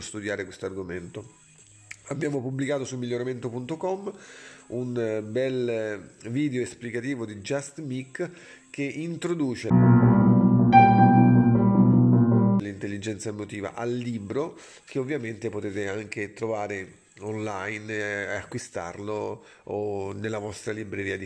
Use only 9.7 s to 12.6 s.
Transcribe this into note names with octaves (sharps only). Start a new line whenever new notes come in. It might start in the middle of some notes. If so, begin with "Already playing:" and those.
Already playing: B1
A#2
G3
B1
B1
A#2
G5
G3
B1 G5
B1
A#2
G3
B1
B1
A#2
G3